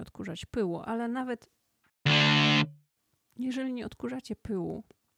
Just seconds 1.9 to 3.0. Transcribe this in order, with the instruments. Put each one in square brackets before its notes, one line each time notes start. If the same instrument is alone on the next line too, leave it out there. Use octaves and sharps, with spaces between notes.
[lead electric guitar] D2 D3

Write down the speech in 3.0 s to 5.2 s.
jeżeli nie odkurzacie pyłu,